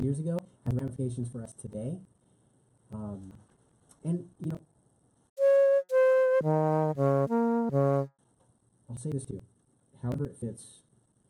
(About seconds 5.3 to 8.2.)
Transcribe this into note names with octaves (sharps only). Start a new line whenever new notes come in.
C#5
C5
D#3
C#3
A#3
C#3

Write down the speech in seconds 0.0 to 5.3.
years ago has ramifications for us today. Um, and, you know,